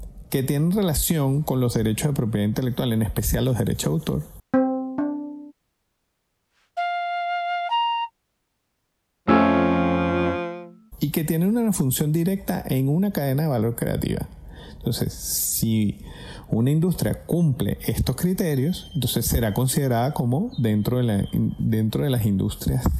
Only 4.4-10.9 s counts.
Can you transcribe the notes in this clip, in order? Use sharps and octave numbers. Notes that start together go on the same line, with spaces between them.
C4
D4
F5
A#5
F2 F3 A3 C#4 E6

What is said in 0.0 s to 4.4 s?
que tienen relación con los derechos de propiedad intelectual, en especial los derechos de autor,